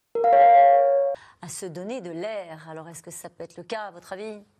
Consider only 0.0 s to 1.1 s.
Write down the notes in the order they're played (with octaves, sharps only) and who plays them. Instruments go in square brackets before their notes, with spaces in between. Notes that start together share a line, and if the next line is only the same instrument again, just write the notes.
[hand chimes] A#4
F5
C#5